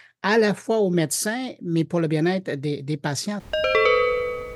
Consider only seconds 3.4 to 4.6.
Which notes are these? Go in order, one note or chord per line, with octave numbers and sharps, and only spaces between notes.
D#5
C5
A4
B4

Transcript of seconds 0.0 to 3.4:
à la fois aux médecins, mais pour le bien-être des, des, patients.